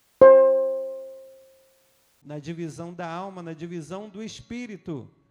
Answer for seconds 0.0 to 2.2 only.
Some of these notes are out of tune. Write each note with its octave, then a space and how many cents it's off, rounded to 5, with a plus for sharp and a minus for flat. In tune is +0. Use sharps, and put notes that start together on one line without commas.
C5 +25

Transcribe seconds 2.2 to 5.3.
na divisão da alma, na divisão do espírito